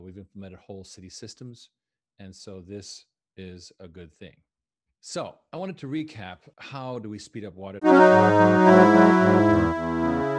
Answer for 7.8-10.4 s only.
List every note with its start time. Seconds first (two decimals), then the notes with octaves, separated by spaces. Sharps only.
7.84 F#3 D#4
7.91 C#4
7.98 D#4
8.11 G#2
8.39 F#3
8.66 G#2 E4
8.94 F#3
9.20 G#2
9.48 E2
9.75 E2
10.02 C#3